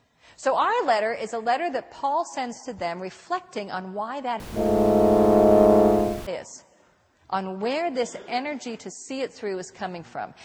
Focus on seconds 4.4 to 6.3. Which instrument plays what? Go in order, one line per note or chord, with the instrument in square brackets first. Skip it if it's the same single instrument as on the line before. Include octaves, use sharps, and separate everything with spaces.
[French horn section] G#2 A3 F4 D#5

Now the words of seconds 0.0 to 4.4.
So our letter is a letter that Paul sends to them reflecting on why that